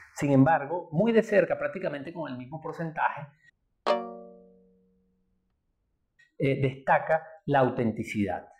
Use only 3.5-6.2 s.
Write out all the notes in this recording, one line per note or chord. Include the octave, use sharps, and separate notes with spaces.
F#3 A#3 D5